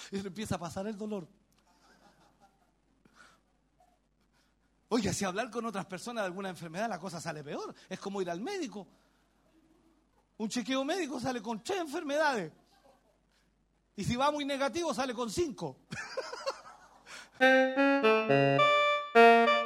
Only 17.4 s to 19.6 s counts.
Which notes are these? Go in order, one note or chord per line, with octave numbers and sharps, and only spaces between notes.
C4
C#4
A3
C#3
D5
A#3
D5